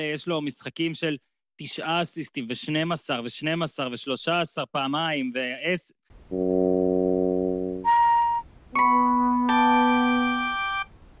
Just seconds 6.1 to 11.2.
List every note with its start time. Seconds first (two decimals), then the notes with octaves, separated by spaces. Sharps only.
6.32 F#2
7.85 A#5
8.75 B3 B5 C#6
9.49 G5 A5 D6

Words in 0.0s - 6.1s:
יש לו משחקים של תשעה אסיסטים ושנים עשר ושנים עשר ושלושה עשר פעמיים ועשר,